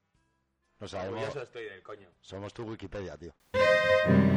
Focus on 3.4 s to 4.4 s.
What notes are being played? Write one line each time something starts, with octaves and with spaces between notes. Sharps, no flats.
C5 D#5
F#2 C3 D#3 G3 G#3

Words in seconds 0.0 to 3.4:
No sabemos. Orgulloso estoy del coño. Somos tu Wikipedia, tío.